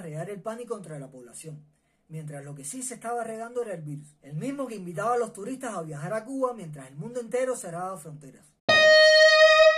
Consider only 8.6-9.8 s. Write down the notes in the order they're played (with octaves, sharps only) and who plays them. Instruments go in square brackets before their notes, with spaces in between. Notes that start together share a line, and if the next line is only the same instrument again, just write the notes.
[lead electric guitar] D#5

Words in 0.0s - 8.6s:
regar el pánico entre la población. Mientras lo que sí se estaba regando era el virus, el mismo que invitaba a los turistas a viajar a Cuba mientras el mundo entero cerraba fronteras.